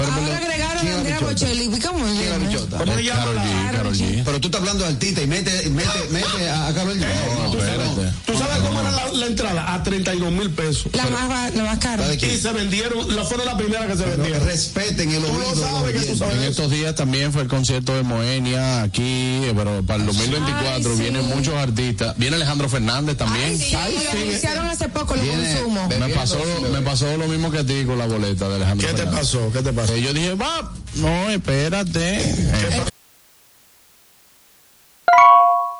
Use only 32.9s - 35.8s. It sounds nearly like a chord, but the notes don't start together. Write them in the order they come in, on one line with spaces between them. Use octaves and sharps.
F5 B5 C#6